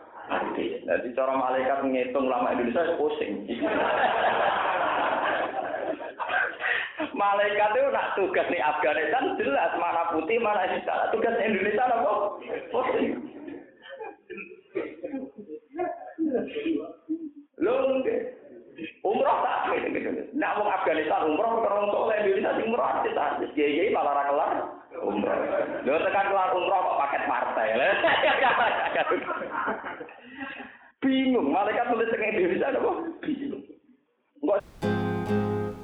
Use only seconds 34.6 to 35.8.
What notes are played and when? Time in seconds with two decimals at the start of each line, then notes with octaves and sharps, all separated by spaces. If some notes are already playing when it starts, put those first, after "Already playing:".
34.82 G#2 F3 G#3 C4
35.26 G#2 F3 G#3 C4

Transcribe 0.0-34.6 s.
Jadi cara malaikat ngitung ulama Indonesia pusing. Malaikat itu nak tugas di Afghanistan jelas mana putih mana hitam. Tugas Indonesia apa? Pusing. Nggih. Umroh tak. Nah, wong Afghanistan umroh soleh Indonesia umroh artis kiai malah kelar umroh. Lho tekan kelar umroh kok paket partai. Bingung, malaikat tulis teng Indonesia apa? Bingung. Enggak